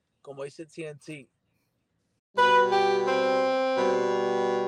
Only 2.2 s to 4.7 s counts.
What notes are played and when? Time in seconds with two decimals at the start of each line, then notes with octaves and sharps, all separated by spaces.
2.36 B2 G3 B4
2.71 G4
3.06 C4
3.75 B2 G3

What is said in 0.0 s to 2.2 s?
como dice TNT,